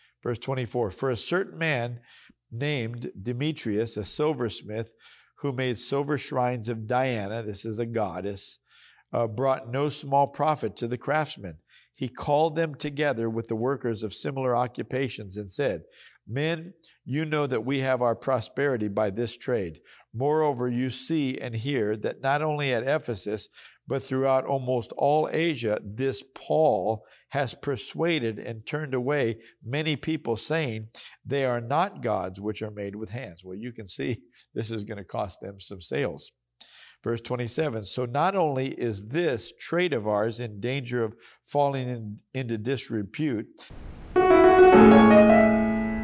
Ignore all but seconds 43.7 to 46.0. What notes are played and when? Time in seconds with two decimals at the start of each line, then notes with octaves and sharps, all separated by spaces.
44.16 F#4
44.30 E4
44.44 F#4
44.59 F#4
44.72 A2 G#3 C#4 A4
44.91 C#5
45.10 D#5
45.29 E5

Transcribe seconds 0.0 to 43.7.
Verse 24, for a certain man named Demetrius, a silversmith, who made silver shrines of Diana, this is a goddess, uh, brought no small profit to the craftsmen. He called them together with the workers of similar occupations and said, Men, you know that we have our prosperity by this trade. Moreover, you see and hear that not only at Ephesus, but throughout almost all Asia, this Paul has persuaded and turned away many people saying they are not gods which are made with hands. Well, you can see this is going to cost them some sales. Verse 27. So not only is this trade of ours in danger of falling in, into disrepute,